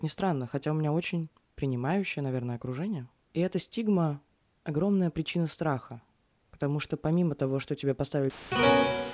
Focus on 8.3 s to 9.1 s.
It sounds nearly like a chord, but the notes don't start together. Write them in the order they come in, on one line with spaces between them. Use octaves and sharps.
F#4 B3 A#4 C#4